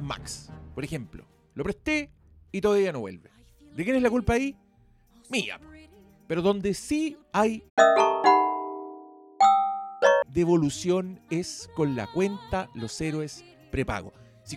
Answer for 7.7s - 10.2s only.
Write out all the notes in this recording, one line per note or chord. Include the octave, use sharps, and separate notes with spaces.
C#4 A#4 D#5 E5 D#6 E6
G4 A4 A5 A#5 C#6
D#4 G4 F#5 B5
G5 D#6 E6
B4 C#5 D#5 A#5 C#6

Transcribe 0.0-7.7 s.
Max, por ejemplo. Lo presté y todavía no vuelve. ¿De quién es la culpa ahí? Mía. Pero donde sí hay